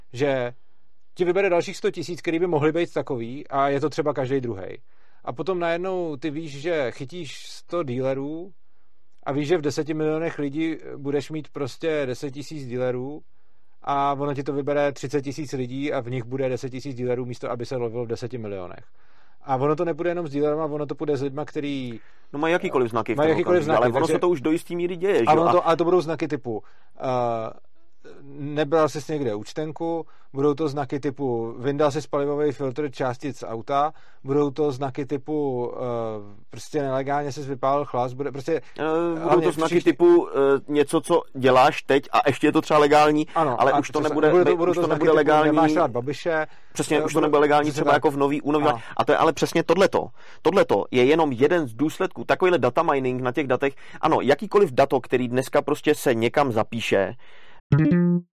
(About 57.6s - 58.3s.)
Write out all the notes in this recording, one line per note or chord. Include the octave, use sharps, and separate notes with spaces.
C#3
D#3
D4
F3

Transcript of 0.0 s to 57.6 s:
že ti vybere dalších 100 tisíc, který by mohli být takový a je to třeba každý druhý. A potom najednou ty víš, že chytíš 100 dílerů a víš, že v 10 milionech lidí budeš mít prostě 10 tisíc dílerů a ono ti to vybere 30 tisíc lidí a v nich bude 10 tisíc dílerů místo, aby se lovil v 10 milionech. A ono to nebude jenom s dílerama, ono to bude s lidma, který... No mají jakýkoliv znaky. Mají jakýkoliv znaky. Ale ono takže... se to už do jistý míry děje, že? Ale, to, ale to budou znaky typu uh, nebral jsi někde účtenku, budou to znaky typu vyndal si spalivový filtr částic auta, budou to znaky typu uh, prostě nelegálně jsi vypálil chlas, bude prostě... Uh, budou to znaky všichni... typu uh, něco, co děláš teď a ještě je to třeba legální, ano, ale už to nebude, bude to, už to, to nebude legální. Nemáš rád babiše. Přesně, už to nebude legální třeba jako v nový, u nový, a to je ale přesně tohleto. Tohleto je jenom jeden z důsledků, takovýhle data mining na těch datech, ano, jakýkoliv dato, který dneska prostě se někam zapíše,